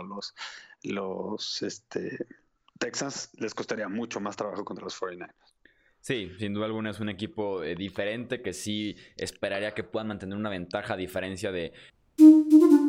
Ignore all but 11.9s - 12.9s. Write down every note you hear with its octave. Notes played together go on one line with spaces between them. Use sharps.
D#4
D#4
F4
D4